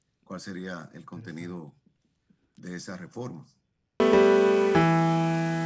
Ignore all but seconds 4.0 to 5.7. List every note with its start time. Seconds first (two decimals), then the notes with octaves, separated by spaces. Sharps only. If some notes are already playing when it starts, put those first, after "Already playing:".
Already playing: G3 A3 B3
4.13 G3
4.75 E3